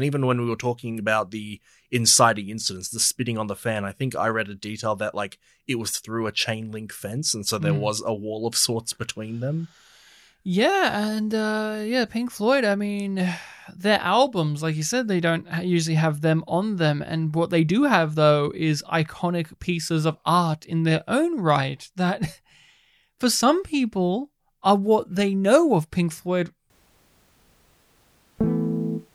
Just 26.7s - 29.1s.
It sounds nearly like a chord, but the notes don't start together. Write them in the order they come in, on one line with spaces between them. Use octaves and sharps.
A3 E3 B3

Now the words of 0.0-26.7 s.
And even when we were talking about the inciting incidents, the spitting on the fan, I think I read a detail that like it was through a chain link fence, and so there Mm. was a wall of sorts between them. Yeah, and uh, yeah, Pink Floyd. I mean, their albums, like you said, they don't usually have them on them, and what they do have though is iconic pieces of art in their own right that, for some people, are what they know of Pink Floyd